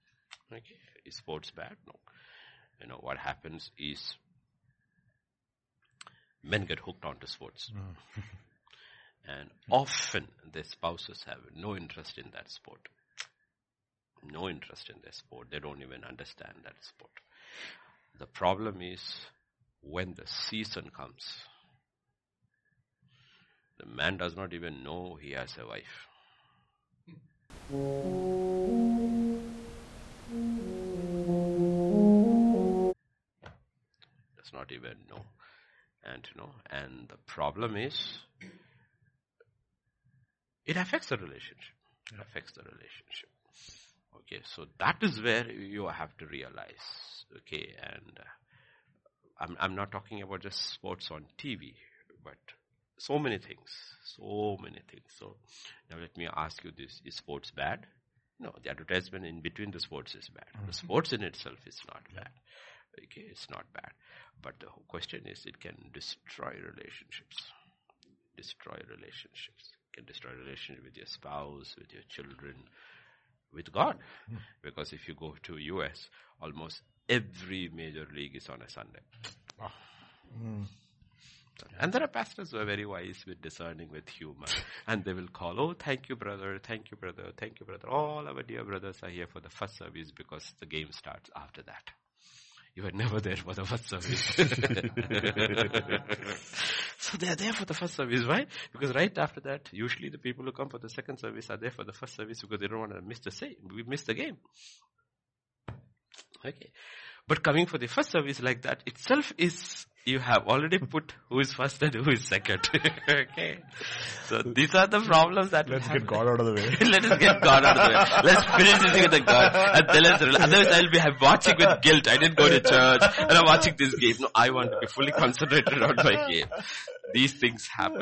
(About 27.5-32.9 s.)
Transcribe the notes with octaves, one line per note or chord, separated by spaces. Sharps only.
C#3
F#3
A#3
A#3
A#3
F#3
F3
F3
F3
G#3
A#3
F#3